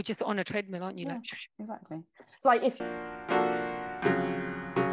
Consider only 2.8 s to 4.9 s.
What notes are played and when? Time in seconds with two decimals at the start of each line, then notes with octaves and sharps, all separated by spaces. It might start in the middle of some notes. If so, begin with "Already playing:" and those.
Already playing: F3 A#3 D4 F#4
3.29 F3 A#3 D4 F#4 A4
4.02 F2 C#3 F#3
4.76 C#3 F#3